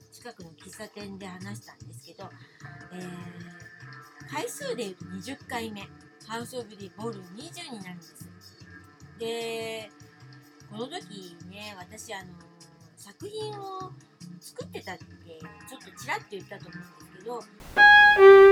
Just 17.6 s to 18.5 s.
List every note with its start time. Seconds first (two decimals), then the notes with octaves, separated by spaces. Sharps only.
17.78 G#5
18.19 G4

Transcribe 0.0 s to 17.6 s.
近くの喫茶店で話したんですけど、えー、回数で言うと20回目、ハウス・オブ・ディ・ボール20になるんです。で、この時ね、私、あの、作品を作ってたって、ちょっとちらっと言ったと思うんですけど、